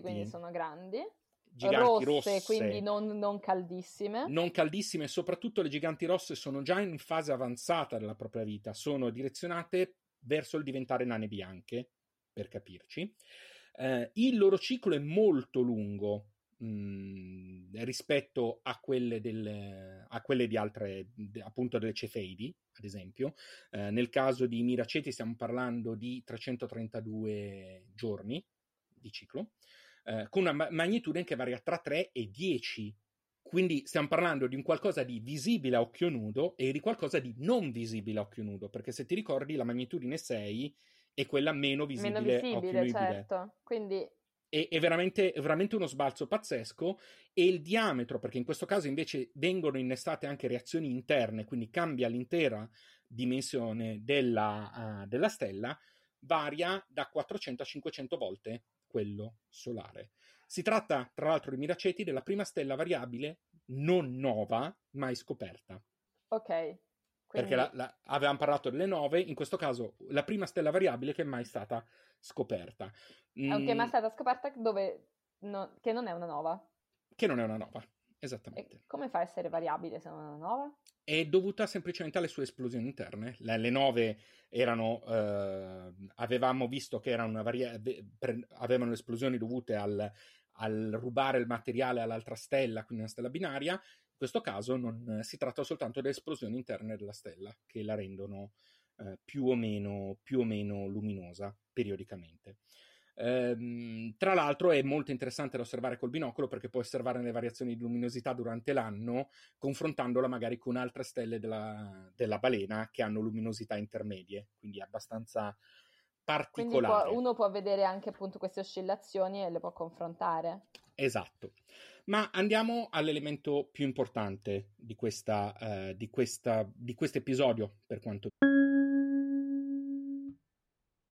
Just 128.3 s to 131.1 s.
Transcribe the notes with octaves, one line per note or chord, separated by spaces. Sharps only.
C#4 G#6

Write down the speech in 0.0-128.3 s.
quindi sono grandi. Giganti rosse, rosse quindi non, non, caldissime. Non caldissime, soprattutto le giganti rosse sono già in fase avanzata della propria vita, sono direzionate verso il diventare nane bianche, per capirci. Eh, il loro ciclo è molto lungo mh, rispetto a quelle, del, a quelle, di altre, appunto delle cefeidi, ad esempio. Eh, nel caso di Miraceti stiamo parlando di 332 giorni di ciclo, eh, con una magnitudine che varia tra 3 e 10 quindi stiamo parlando di un qualcosa di visibile a occhio nudo e di qualcosa di non visibile a occhio nudo, perché se ti ricordi la magnitudine 6 è quella meno visibile, meno visibile certo. Quindi è, è, veramente, è, veramente, uno sbalzo pazzesco e il diametro, perché in questo caso invece vengono innestate anche reazioni interne, quindi cambia l'intera dimensione della, uh, della stella, varia da 400 a 500 volte quello solare. Si tratta, tra l'altro, di Miraceti della prima stella variabile non nova mai scoperta. Ok. Quindi... Perché la, la, avevamo parlato delle nove, in questo caso la prima stella variabile che è mai stata scoperta. Mm, che è mai stata scoperta dove no, che non è una nova. Che non è una nova, esattamente. E come fa a essere variabile se non è una nova? è dovuta semplicemente alle sue esplosioni interne. Le, le nove erano, eh, avevamo visto che erano una varia- pre- avevano esplosioni dovute al, al, rubare il materiale all'altra stella, quindi una stella binaria. Questo caso non, si tratta soltanto di esplosioni interne della stella che la rendono eh, più, o meno, più o meno luminosa periodicamente. Ehm, tra l'altro è molto interessante da osservare col binocolo perché puoi osservare le variazioni di luminosità durante l'anno confrontandola magari con altre stelle della, della balena che hanno luminosità intermedie, quindi abbastanza particolare. Può, uno può vedere anche appunto queste oscillazioni e le può confrontare. Esatto. Ma andiamo all'elemento più importante di, questa, uh, di, questa, di questo episodio per quanto